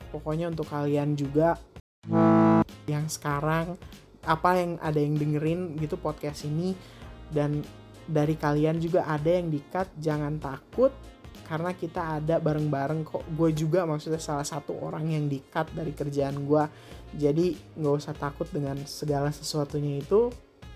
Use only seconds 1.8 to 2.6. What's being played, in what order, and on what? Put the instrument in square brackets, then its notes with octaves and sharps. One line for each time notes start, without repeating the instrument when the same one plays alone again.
[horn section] A2 E3